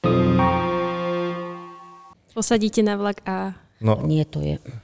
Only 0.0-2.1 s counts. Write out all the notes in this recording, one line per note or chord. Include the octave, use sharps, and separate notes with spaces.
B1 F2 F3 D#6
G5 A#5 C#6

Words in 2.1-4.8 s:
posadíte na vlak a... No, nie to je.